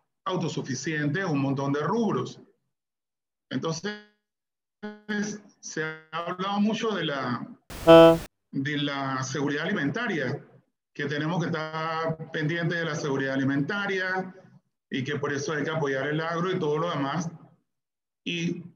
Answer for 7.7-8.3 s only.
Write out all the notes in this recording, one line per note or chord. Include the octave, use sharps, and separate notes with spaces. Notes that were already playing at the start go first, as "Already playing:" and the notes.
E3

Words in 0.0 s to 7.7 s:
autosuficiente en un montón de rubros. Entonces, se ha hablado mucho de la,